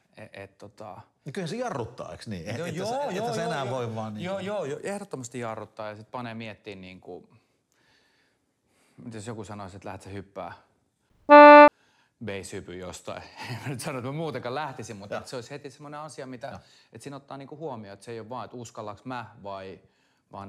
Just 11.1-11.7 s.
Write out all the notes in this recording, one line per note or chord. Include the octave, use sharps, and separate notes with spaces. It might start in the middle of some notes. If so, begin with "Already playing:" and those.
D4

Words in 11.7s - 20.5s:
base jostain. En nyt sano, että mä muutenkaan lähtisin, mutta se olisi heti semmoinen asia, mitä, että siinä ottaa niinku huomioon, että se ei ole vaan, että uskallaks mä vai vaan